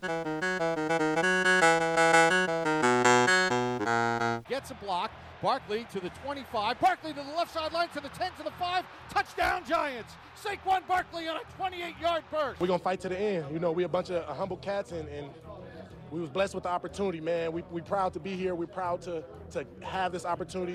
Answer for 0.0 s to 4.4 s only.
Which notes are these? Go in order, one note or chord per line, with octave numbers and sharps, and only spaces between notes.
F#3
E3
D#3
F#3
E3
D#3
E3
D#3
E3
F#3
F#3
E3
E3
E3
E3
F#3
E3
D#3
B2
B2
F#3
B2
G#2
A#2
A#2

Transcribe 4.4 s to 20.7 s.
Gets a block. Barkley to the 25. Barkley to the left sideline to the 10 to the 5. Touchdown Giants. Saquon Barkley on a 28-yard burst. We're gonna fight to the end. You know, we're a bunch of humble cats, and, and we was blessed with the opportunity, man. We we proud to be here. We're proud to to have this opportunity.